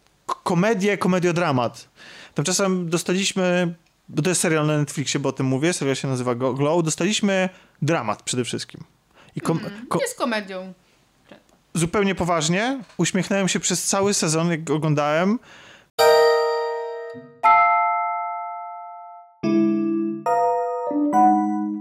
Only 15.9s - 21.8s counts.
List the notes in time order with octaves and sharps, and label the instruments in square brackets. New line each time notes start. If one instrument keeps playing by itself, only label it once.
[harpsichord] A#4 D#5 E5 G5 A#5
[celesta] F5 A5 E6 C7
[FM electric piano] D3 G#3 E4
[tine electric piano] B4 [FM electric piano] F5 A#5 D#6
[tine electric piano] D4 D5
[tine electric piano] G#3 D#4 [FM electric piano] F#5 B5